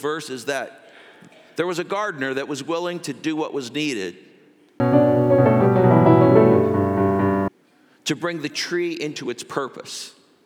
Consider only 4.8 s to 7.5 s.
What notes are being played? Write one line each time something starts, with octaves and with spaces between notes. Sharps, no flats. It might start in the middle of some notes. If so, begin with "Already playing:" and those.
Already playing: B2 C#4 C#5
B2 D4 D5
B2
C#4 C#5
B2
A3 A4
B2 G3 G4
F#3 F#4
B2
E3 E4
B2 E3 E4
C#4
G3
A3 A4
G2
G2
G2
G2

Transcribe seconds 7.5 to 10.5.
to bring the tree into its purpose.